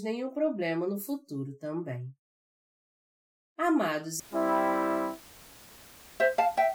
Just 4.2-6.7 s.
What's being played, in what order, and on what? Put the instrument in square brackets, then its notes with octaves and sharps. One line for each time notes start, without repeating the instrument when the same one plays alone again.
[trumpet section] G3 C4 E4
[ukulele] C5 E5
F5 A5
E5 G5